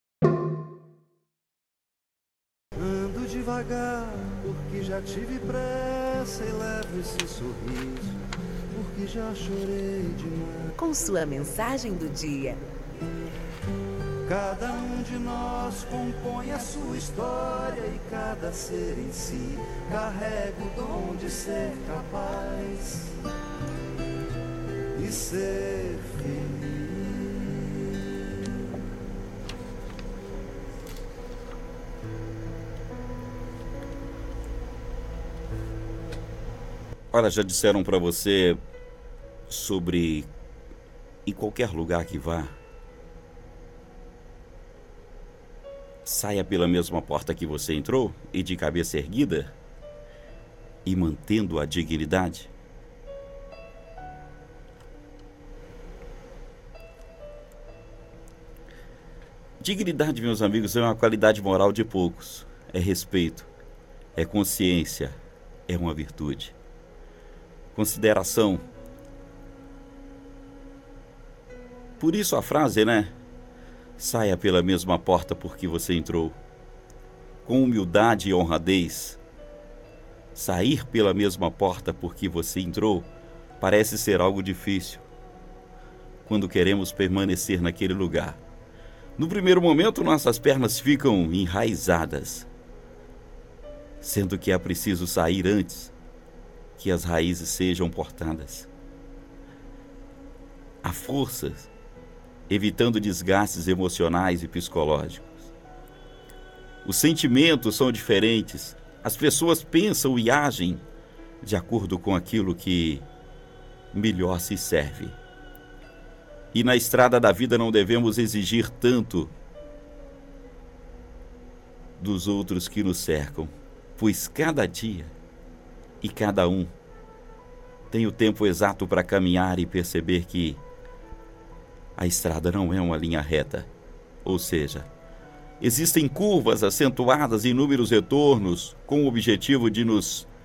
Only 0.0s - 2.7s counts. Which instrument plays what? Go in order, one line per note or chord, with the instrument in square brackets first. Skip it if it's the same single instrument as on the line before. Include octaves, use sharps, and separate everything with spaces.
[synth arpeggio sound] D#3 A3 F4